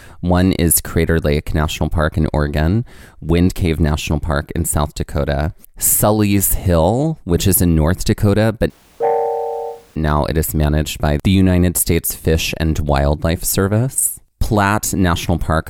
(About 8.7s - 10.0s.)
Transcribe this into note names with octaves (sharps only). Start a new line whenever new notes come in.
A#4 C#5 D5 F#5 G5 A5